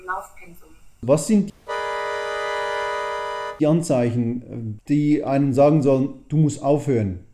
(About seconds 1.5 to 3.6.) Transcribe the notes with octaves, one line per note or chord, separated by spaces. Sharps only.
G#4 A#4 B4 D5 D#5 B5